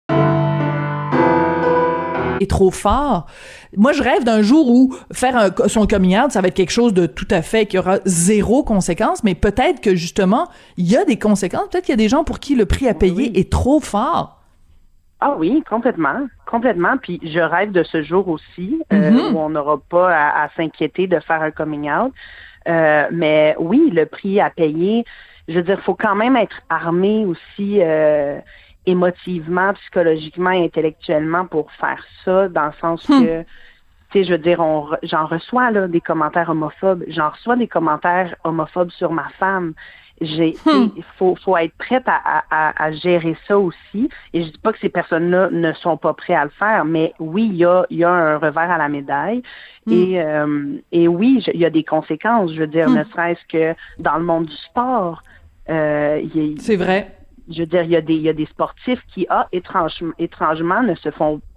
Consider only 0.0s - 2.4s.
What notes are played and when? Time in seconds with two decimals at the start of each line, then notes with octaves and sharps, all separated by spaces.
0.09 G2 D3 E4
0.60 D4
1.12 F2 C3 E3
1.63 B4
2.15 E2 B2